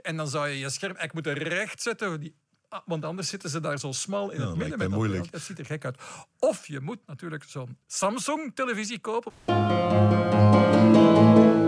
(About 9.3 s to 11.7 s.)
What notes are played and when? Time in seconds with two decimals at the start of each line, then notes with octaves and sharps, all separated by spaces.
9.48 G#2 F4
9.70 F3
9.90 G#2
10.11 F3
10.32 G#2
10.52 F3 D4
10.73 A2 D4
10.94 E3 G#3
11.15 A2 G#3
11.36 E3 A3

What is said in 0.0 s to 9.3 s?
En dan zou je je scherm eigenlijk moeten recht zetten. Die, ah, want anders zitten ze daar zo smal in het midden. Met moeilijk. Dat ziet er gek uit. Of je moet natuurlijk zo'n Samsung-televisie kopen.